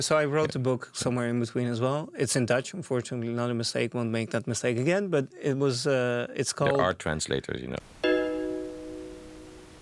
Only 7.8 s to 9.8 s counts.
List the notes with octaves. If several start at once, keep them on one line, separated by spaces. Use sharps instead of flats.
D#4 F#4 B4 D#5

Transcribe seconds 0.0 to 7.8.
So I wrote a book somewhere in between as well. It's in Dutch, unfortunately, not a mistake. Won't make that mistake again. But it was. Uh, it's called There are translators, you know.